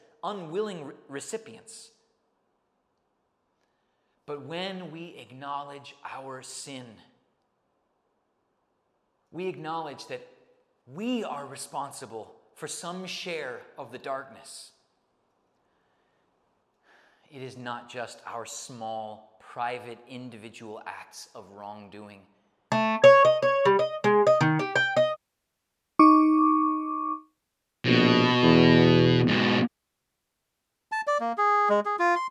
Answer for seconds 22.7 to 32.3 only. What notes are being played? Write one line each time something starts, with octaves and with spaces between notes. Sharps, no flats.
A3
C#5
D#5
C#5
G3
D#5
G#3
D#5
D#3
G4
G5
D#5
D#4 C#6 D6
A#1 B2
E2
G#2 B2
A5
D5
A#3
G#4
G#3
G#4
F4
C6